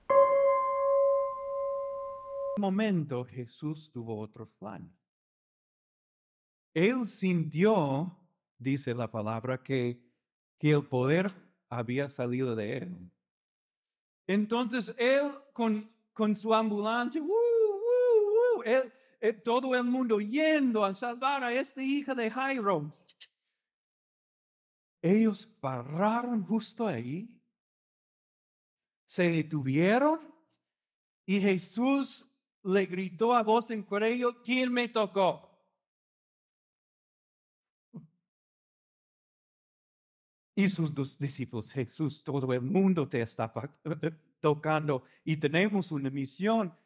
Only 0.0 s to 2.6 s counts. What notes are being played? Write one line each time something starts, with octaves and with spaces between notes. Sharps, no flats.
C#5 C6